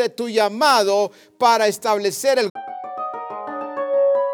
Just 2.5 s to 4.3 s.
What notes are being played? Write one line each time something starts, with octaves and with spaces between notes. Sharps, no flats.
G5
F#5
D5
D#5
A#4
G#3
D4
A5
C#5
A#5
B5